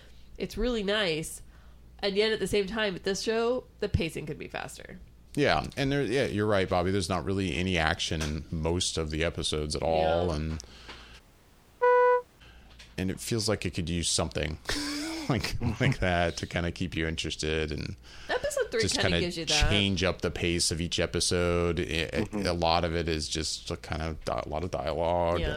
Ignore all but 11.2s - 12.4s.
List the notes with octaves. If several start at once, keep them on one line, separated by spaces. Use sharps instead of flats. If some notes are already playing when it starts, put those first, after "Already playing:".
B4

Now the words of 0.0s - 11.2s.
It's really nice, and yet at the same time, with this show, the pacing could be faster. yeah, and there, yeah, you're right, Bobby. There's not really any action in most of the episodes at all, Yeah. and